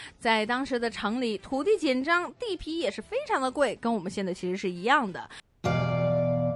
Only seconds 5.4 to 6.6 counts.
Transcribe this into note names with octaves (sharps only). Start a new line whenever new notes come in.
E2 B2 D5 F5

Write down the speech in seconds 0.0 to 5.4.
在当时的城里，土地紧张，地皮也是非常的贵，跟我们现在其实是一样的。